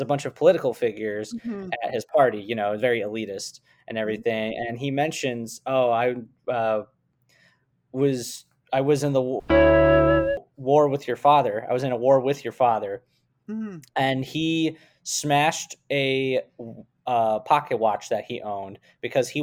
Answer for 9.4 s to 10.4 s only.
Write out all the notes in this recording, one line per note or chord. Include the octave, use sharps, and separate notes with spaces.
D2 E4 C#5